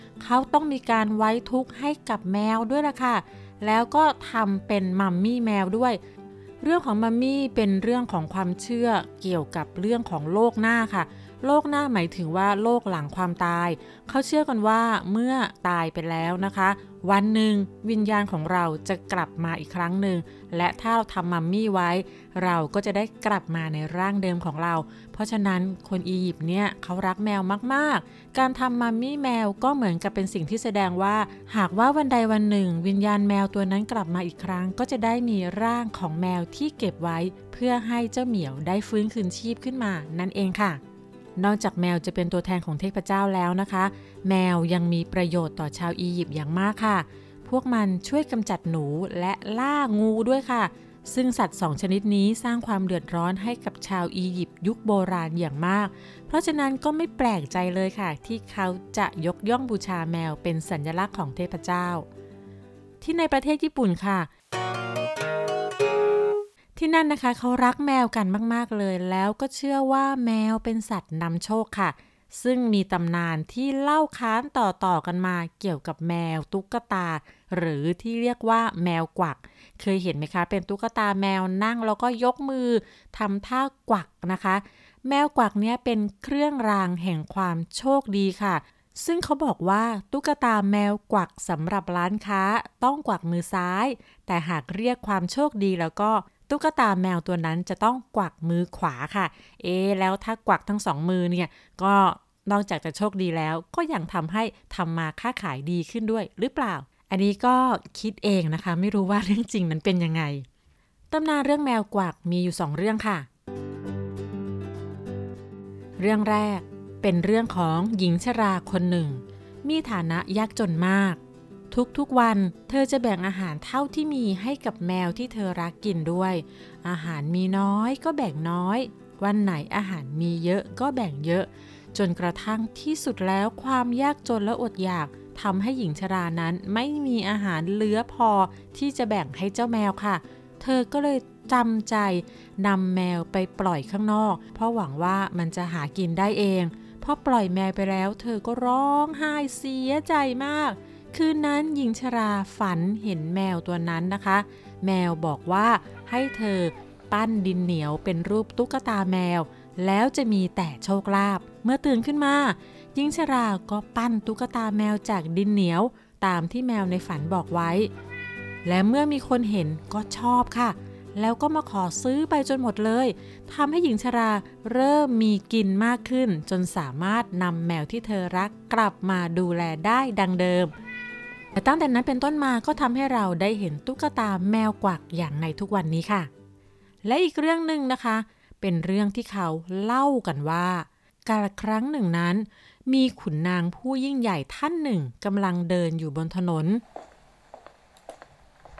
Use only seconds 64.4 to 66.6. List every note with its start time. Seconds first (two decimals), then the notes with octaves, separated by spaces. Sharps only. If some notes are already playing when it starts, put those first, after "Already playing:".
64.53 A#2 F#3 A#3 F#4
64.74 F4
64.96 D#4
65.16 D#3 G#3 D#4
65.48 F#4
65.71 F#4
65.80 D#3 F#3 A#3 G#4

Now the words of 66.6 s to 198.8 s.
ที่นั่นนะคะเขารักแมวกันมาก ๆ เลย แล้วก็เชื่อว่าแมวเป็นสัตว์นำโชคค่ะซึ่งมีตำนานที่เล่าค้านต่อๆกันมาเกี่ยวกับแมวตุ๊กตาหรือที่เรียกว่าแมวกวักเคยเห็นไหมคะ เป็นตุ๊กตาแมวนั่งแล้วก็ยกมือทำท่ากวักนะคะแมวกวักเนี้ยเป็นเครื่องรางแห่งความโชคดีค่ะซึ่งเขาบอกว่าตุ๊กตาแมวกวักสำหรับร้านค้าต้องกวักมือซ้ายแต่หากเรียกความโชคดีแล้วก็ตุ๊กตาแมวตัวนั้นจะต้องกวักมือขวาค่ะเอ๊แล้วถ้ากวักทั้งสองมือเนี่ยก็นอกจากจะโชคดีแล้ว ก็ยังทำให้ทำมาค้าขายดีขึ้นด้วยหรือเปล่าอันนี้ก็คิดเองนะคะ ไม่รู้ว่าเรื่องจริงนั้นเป็นยังไงตำนานเรื่องแมวกวักมีอยู่สองเรื่องค่ะเรื่องแรกเป็นเรื่องของหญิงชราคนหนึ่งมีฐานะยากจนมากทุกๆวันเธอจะแบ่งอาหารเท่าที่มีให้กับแมวที่เธอรักกินด้วยอาหารมีน้อยก็แบ่งน้อยวันไหนอาหารมีเยอะก็แบ่งเยอะจนกระทั่งที่สุดแล้วความยากจนและอดอยากทำให้หญิงชรานั้นไม่มีอาหารเหลือพอที่จะแบ่งให้เจ้าแมวค่ะเธอก็เลยจำใจนำแมวไปปล่อยข้างนอก เพราะหวังว่ามันจะหากินได้เองพอปล่อยแมวไปแล้ว เธอก็ร้องไห้เสียใจมากคืนนั้นหญิงชราฝันเห็นแมวตัวนั้นนะคะแมวบอกว่าให้เธอปั้นดินเหนียวเป็นรูปตุ๊กตาแมวแล้วจะมีแต่โชคลาภเมื่อตื่นขึ้นมาหญิงชราก็ปั้นตุ๊กตาแมวจากดินเหนียวตามที่แมวในฝันบอกไว้และเมื่อมีคนเห็นก็ชอบค่ะแล้วก็มาขอซื้อไปจนหมดเลยทำให้หญิงชราเริ่มมีกินมากขึ้น จนสามารถนำแมวที่เธอรักกลับมาดูแลได้ดังเดิมแต่ตั้งแต่นั้นเป็นต้นมาก็ทำให้เราได้เห็นตุ๊กตาแมวกวักอย่างในทุกวันนี้ค่ะและอีกเรื่องหนึ่งนะคะเป็นเรื่องที่เขาเล่ากันว่าการครั้งหนึ่งนั้นมีขุนนางผู้ยิ่งใหญ่ท่านหนึ่งกำลังเดินอยู่บนถนน